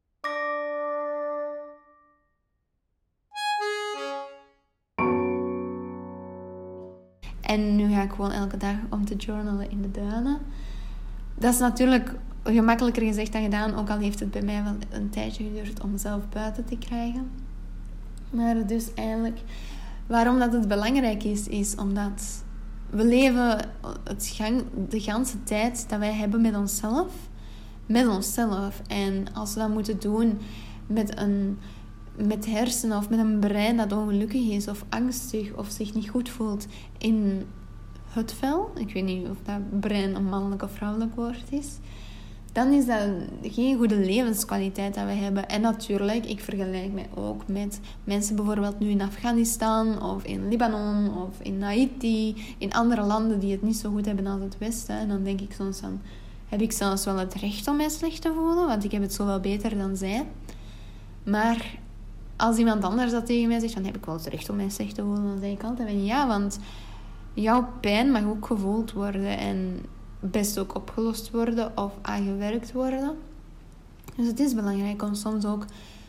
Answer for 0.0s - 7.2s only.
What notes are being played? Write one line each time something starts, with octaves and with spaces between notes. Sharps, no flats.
D4 D6 A#6
G#5
G#4
C#4
F#2 B3 A5 C#6 D7